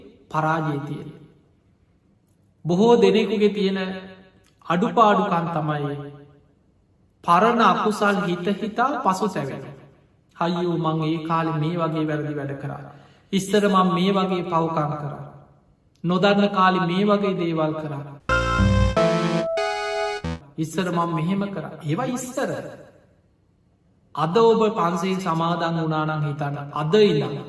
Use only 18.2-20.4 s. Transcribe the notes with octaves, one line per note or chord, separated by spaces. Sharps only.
A#1 C5 E6 F6
B1 G2
E3 F3 A3 E5
G#4 F#5
E2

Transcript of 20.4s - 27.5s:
ඉස්සර මං මෙහෙම කර ඒවා ඉස්සර. අද ඔබ පන්සේ සමාදන් වනානං හිතන්න අද ඉල්ලා